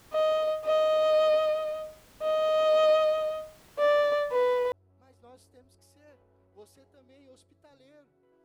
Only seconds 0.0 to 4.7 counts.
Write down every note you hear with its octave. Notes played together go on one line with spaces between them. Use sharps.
D#5
D#5
D#5
D5
B4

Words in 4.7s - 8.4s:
Mas nós temos que ser. Você também, hospitaleiro.